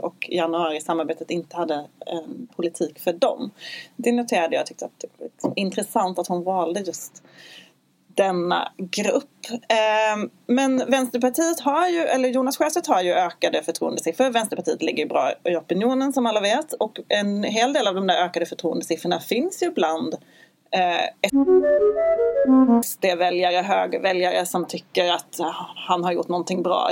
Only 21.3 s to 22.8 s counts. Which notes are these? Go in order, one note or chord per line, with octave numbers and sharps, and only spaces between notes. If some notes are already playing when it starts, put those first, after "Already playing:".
C#4
F#4
D5
G#4
E5
A#4
C#5
C4
A#3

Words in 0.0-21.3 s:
och januari-samarbetet inte hade en politik för dem. Det noterade jag och tyckte att det var liksom intressant att hon valde just denna grupp. Ehm, men Vänsterpartiet har ju, eller Jonas Sjöstedt har ju ökade förtroendesiffror. Vänsterpartiet ligger ju bra i opinionen som alla vet och en hel del av de där ökade förtroendesiffrorna finns ju bland eh,